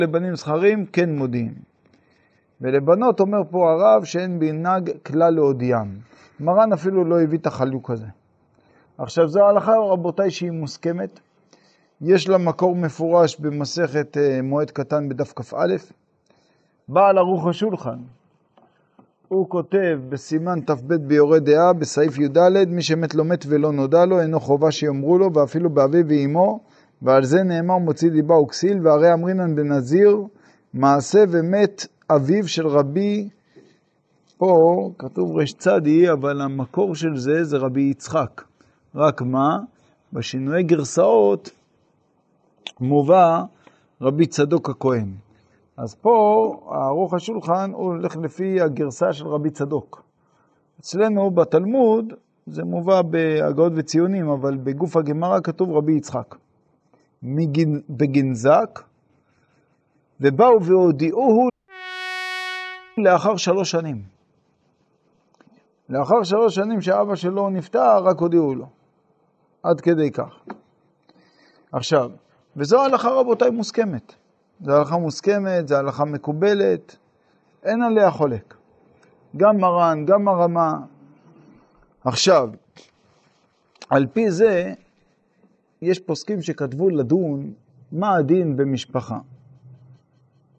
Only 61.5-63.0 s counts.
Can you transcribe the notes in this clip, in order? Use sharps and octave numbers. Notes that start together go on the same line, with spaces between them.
F#4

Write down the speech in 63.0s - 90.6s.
לאחר שלוש שנים. לאחר שלוש שנים שאבא שלו נפטר, רק הודיעו לו. עד כדי כך. עכשיו, וזו הלכה רבותיי מוסכמת. זו הלכה מוסכמת, זו הלכה מקובלת, אין עליה חולק. גם מרן, גם הרמה. עכשיו, על פי זה, יש פוסקים שכתבו לדון מה הדין במשפחה.